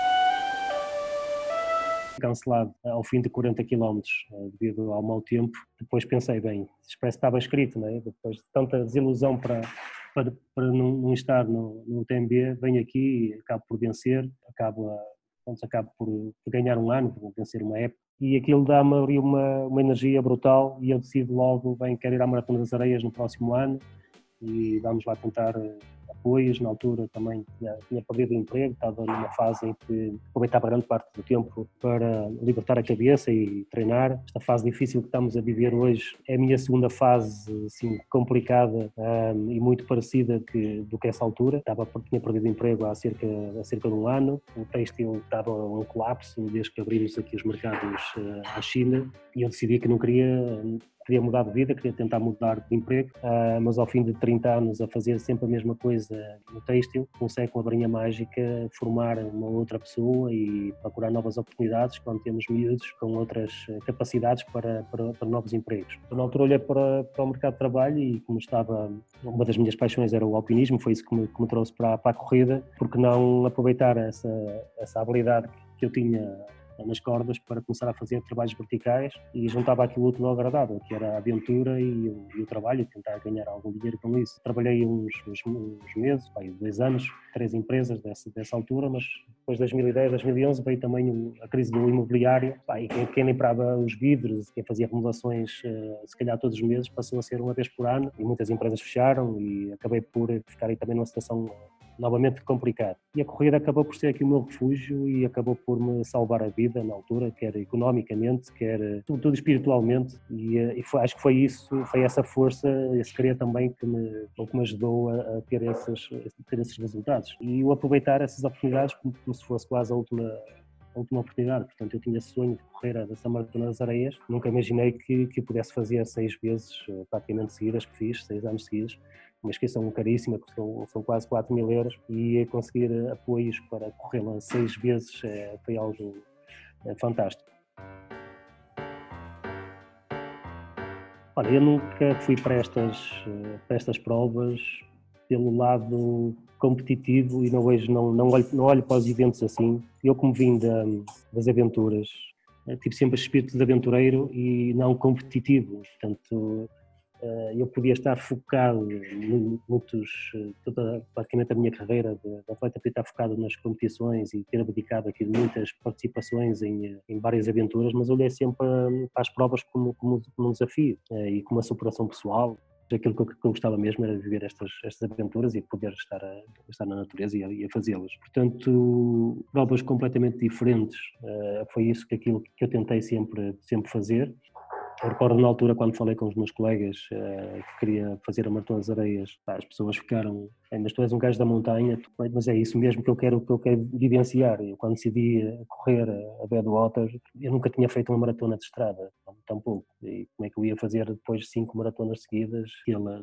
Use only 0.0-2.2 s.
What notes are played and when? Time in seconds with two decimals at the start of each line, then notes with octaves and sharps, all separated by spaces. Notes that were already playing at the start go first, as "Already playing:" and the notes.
Already playing: F#5
0.30 G5
0.70 D5
1.50 E5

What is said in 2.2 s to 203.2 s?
cancelado ao fim de 40 km uh, devido ao mau tempo. Depois pensei, bem, que estava escrito, não é? depois de tanta desilusão para, para, para não, não estar no, no TMB, venho aqui e acabo por vencer, acabo, a, acabo por ganhar um ano, por vencer uma época e aquilo dá-me ali uma, uma energia brutal e eu decido logo, bem, quero ir à Maratona das Areias no próximo ano e vamos lá tentar eh, apoios. Na altura também tinha, tinha perdido o emprego, estava numa fase em que aproveitava grande parte do tempo para libertar a cabeça e treinar. Esta fase difícil que estamos a viver hoje é a minha segunda fase assim, complicada um, e muito parecida que, do que essa altura. Estava, tinha perdido o emprego há cerca, há cerca de um ano, o têxtil estava um colapso desde que abrimos aqui os mercados uh, à China e eu decidi que não queria queria mudar de vida, queria tentar mudar de emprego, uh, mas ao fim de 30 anos a fazer sempre a mesma coisa no têxtil, consegue com a varinha mágica formar uma outra pessoa e procurar novas oportunidades quando temos miúdos com outras capacidades para, para, para novos empregos. Eu, na altura olhei para, para o mercado de trabalho e como estava, uma das minhas paixões era o alpinismo, foi isso que me, que me trouxe para, para a corrida, porque não aproveitar essa, essa habilidade que eu tinha nas cordas para começar a fazer trabalhos verticais e juntava aquilo útil ao agradável, que era a aventura e o, e o trabalho, tentar ganhar algum dinheiro com isso. Trabalhei uns, uns, uns meses, pai, dois anos, três empresas dessa, dessa altura, mas depois de 2010, 2011 veio também a crise do imobiliário, quem, quem limpava os vidros, quem fazia remodelações, eh, se calhar todos os meses, passou a ser uma vez por ano e muitas empresas fecharam e acabei por ficar aí também numa situação novamente complicado. E a corrida acabou por ser aqui o meu refúgio e acabou por me salvar a vida na altura, quer economicamente, quer tudo, espiritualmente. E, eh, e foi, acho que foi isso, foi essa força, esse querer também que me, que me ajudou a, a ter, esses, a ter esses resultados. E o aproveitar essas oportunidades como, como se fosse quase a última a última oportunidade. Portanto, eu tinha sonho de correr a São Maratona das Areias. Nunca imaginei que, que pudesse fazer seis vezes, eh, praticamente seguidas, que fiz, seis anos seguidos. Uma inscrição caríssima, que são, são quase 4 mil euros, e conseguir apoios para corrê-la seis vezes é, foi algo é, fantástico. Olha, eu nunca fui para estas, para estas provas pelo lado competitivo e não vejo, não, não, olho, não olho para os eventos assim. Eu, como vim da, das aventuras, eh, tive sempre espírito de aventureiro e não competitivo. Portanto, eh, eu podia estar focado muitos, eh, toda, praticamente a minha carreira de, atleta podia estar focado nas competições e ter abdicado aqui de muitas participações em, em várias aventuras, mas olhei sempre para as provas como, como, como um desafio e como uma superação pessoal aquilo que eu, que eu, gostava mesmo era viver estas, estas aventuras e poder estar, a, estar na natureza e a, a fazê-las. Portanto, provas completamente diferentes, uh, foi isso que, aquilo que eu tentei sempre, sempre fazer. Eu recordo na altura quando falei com os meus colegas uh, que queria fazer a Maratona das Areias, as pessoas ficaram mas tu és um gajo da montanha, mas é isso mesmo que eu quero, que eu quero vivenciar. Eu, quando decidi correr a Badwater, eu nunca tinha feito uma maratona de estrada, tampouco. E como é que eu ia fazer depois de cinco maratonas seguidas, naquele,